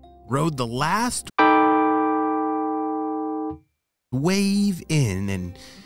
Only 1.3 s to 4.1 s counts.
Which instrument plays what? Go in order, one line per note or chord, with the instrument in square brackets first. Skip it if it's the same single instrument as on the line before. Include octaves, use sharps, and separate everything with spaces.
[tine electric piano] D#4 A4 G5 B5 D6